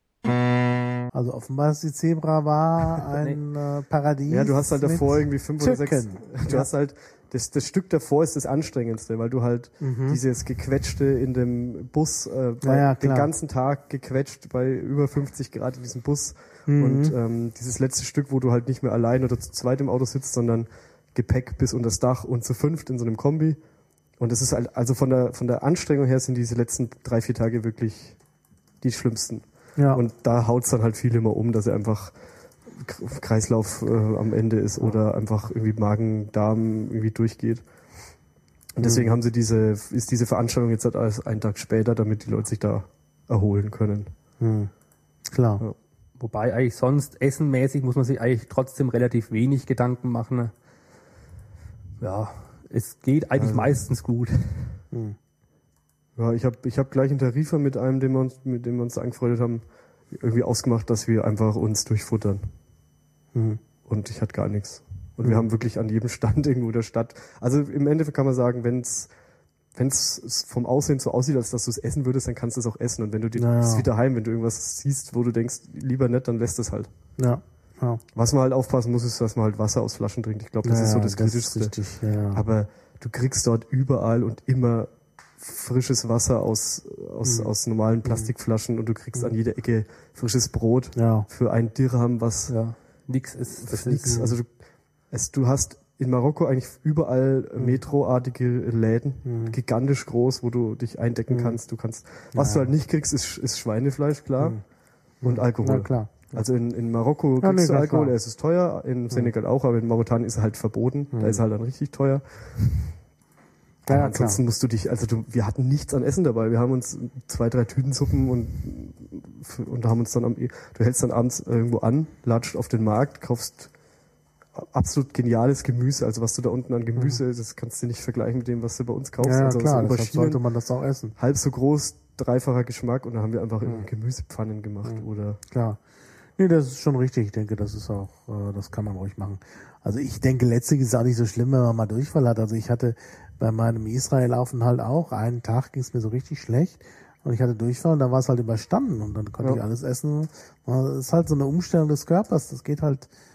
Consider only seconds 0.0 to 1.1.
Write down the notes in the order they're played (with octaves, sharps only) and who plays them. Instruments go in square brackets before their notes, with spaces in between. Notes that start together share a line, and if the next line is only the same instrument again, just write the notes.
[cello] B2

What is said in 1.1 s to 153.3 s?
Also offenbar ist die Zebra war ein äh, Paradies. Ja, du hast halt davor irgendwie fünf oder sechs. Du hast halt das, das Stück davor ist das anstrengendste, weil du halt dieses gequetschte in dem Bus äh, Mhm. Ja, ja, den ganzen Tag gequetscht bei über 50 Grad in diesem Bus Mhm. und ähm, dieses letzte Stück, wo du halt nicht mehr allein oder zu zweit im Auto sitzt, sondern Gepäck bis unter das Dach und zu fünft in so einem Kombi. Und das ist halt, also von der von der Anstrengung her sind diese letzten drei vier Tage wirklich die schlimmsten. Ja. Und da haut's dann halt viel immer um, dass sie einfach Kreislauf äh, am Ende ist oder einfach irgendwie Magen-Darm irgendwie durchgeht. Und deswegen Mhm. haben sie diese, ist diese Veranstaltung jetzt halt als einen Tag später, damit die Leute sich da erholen können. Hm. Klar. Ja. Wobei eigentlich sonst essenmäßig muss man sich eigentlich trotzdem relativ wenig Gedanken machen. Ja, es geht eigentlich meistens gut. Ja, ich habe ich hab gleich in Tarifa mit einem, den wir uns, mit dem wir uns angefreundet haben, irgendwie ausgemacht, dass wir einfach uns durchfuttern. Mhm. Und ich hatte gar nichts. Und wir haben wirklich an jedem Stand irgendwo der Stadt. Also im Endeffekt kann man sagen, wenn's wenn's vom Aussehen so aussieht, als dass du es essen würdest, dann kannst du es auch essen. Und wenn du dir Ja, bist wieder heim, wenn du irgendwas siehst, wo du denkst, lieber nicht, dann lässt es halt. Ja. ja. Was man halt aufpassen muss, ist, dass man halt Wasser aus Flaschen trinkt. Ich glaube, das ja, ist so ja, das Kritischste. Ist richtig, ja. Aber du kriegst dort überall und immer frisches Wasser aus, aus, Mhm. aus normalen Plastikflaschen und du kriegst an jeder Ecke frisches Brot ja. für ein Dirham, was Ja, nix ist, das das nix. ist Also du, es, du hast in Marokko eigentlich überall Mhm. metroartige Läden, gigantisch groß, wo du dich eindecken kannst. Du kannst, was Ja. du halt nicht kriegst, ist, ist Schweinefleisch, klar, und Alkohol. Na klar. Also in, in Marokko Ja, kriegst nee, du klar, Alkohol, klar. es ist teuer, in Senegal auch, aber in Mauretanien ist er halt verboten. Da ist er halt dann richtig teuer. Ja, ja, ansonsten musst du dich, also du, wir hatten nichts an Essen dabei. Wir haben uns zwei, drei Tütensuppen und, und haben uns dann am, du hältst dann abends irgendwo an, latscht auf den Markt, kaufst absolut geniales Gemüse. Also was du da unten an Gemüse, das kannst du nicht vergleichen mit dem, was du bei uns kaufst. Mhm. Ja, ja also klar, deshalb sollte man das auch essen. halb so groß, dreifacher Geschmack und dann haben wir einfach Mhm. Gemüsepfannen gemacht oder Klar. Nee, das ist schon richtig. Ich denke, das ist auch, äh, das kann man ruhig machen. Also ich denke, letztlich ist es auch nicht so schlimm, wenn man mal Durchfall hat. Also ich hatte bei meinem Israel-Aufenthalt auch, einen Tag ging es mir so richtig schlecht und ich hatte Durchfall und dann war es halt überstanden und dann konnte Ja. ich alles essen. Das ist halt so eine Umstellung des Körpers, das geht halt